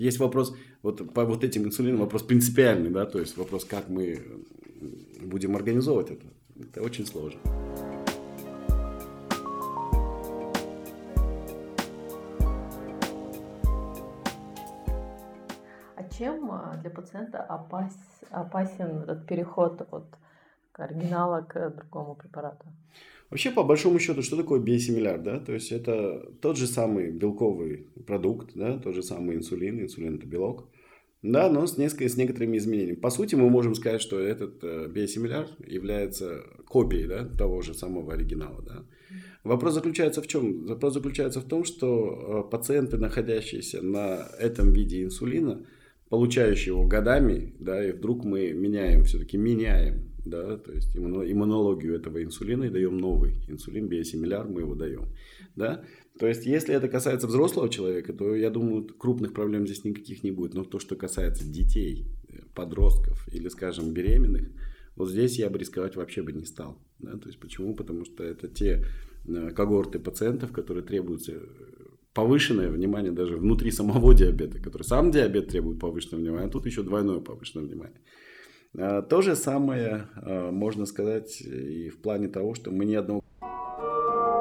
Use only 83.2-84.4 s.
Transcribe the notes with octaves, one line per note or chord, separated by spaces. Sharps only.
F#4 B5
D#5
D#3 A#4 D5
D#5
G#2 A#3 F4 D6
G#4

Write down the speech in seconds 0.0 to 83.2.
Есть вопрос, вот по вот этим инсулинам вопрос принципиальный, да, то есть вопрос, как мы будем организовывать это. Это очень сложно. Для пациента опас, опасен этот переход от оригинала к другому препарату? Вообще, по большому счету, что такое биосимиляр? Да? То есть, это тот же самый белковый продукт, да? тот же самый инсулин, инсулин это белок, да, но с, несколько, с некоторыми изменениями. По сути, мы можем сказать, что этот э, биосимиляр является копией да, того же самого оригинала. Да. Вопрос заключается в чем? Вопрос заключается в том, что э, пациенты, находящиеся на этом виде инсулина, получающий его годами, да, и вдруг мы меняем, все-таки меняем, да, то есть иммунологию этого инсулина и даем новый инсулин, биосимиляр, мы его даем, да. То есть, если это касается взрослого человека, то, я думаю, крупных проблем здесь никаких не будет. Но то, что касается детей, подростков или, скажем, беременных, вот здесь я бы рисковать вообще бы не стал. Да? То есть, почему? Потому что это те э, когорты пациентов, которые требуются повышенное внимание даже внутри самого диабета, который сам диабет требует повышенного внимания, а тут еще двойное повышенное внимание. А, то же самое а, можно сказать и в плане того, что мы ни одного